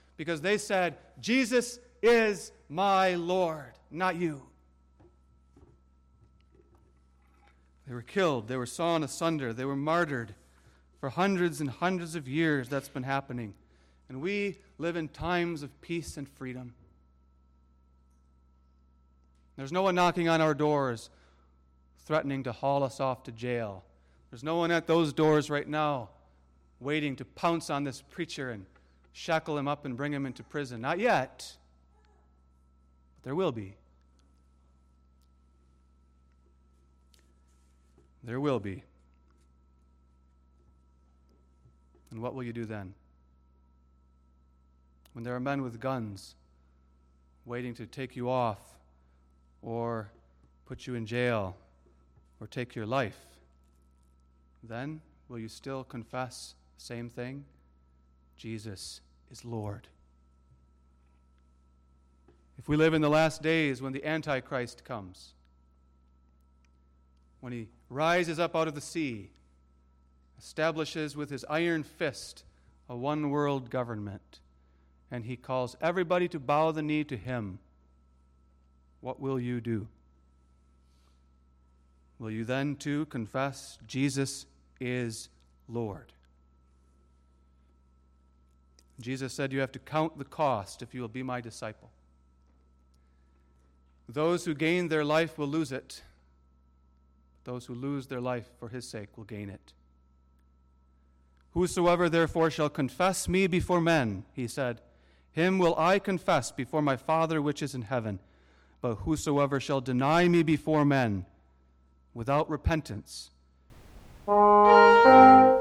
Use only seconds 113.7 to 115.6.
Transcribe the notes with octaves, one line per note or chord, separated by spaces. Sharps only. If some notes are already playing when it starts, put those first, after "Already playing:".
G#3
A#4
G#2 C4